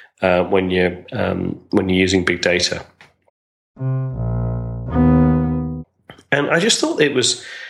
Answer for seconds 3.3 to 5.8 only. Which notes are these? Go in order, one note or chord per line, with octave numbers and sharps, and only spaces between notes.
C3
A#1
D#2 B3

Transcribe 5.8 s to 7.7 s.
And I just thought it was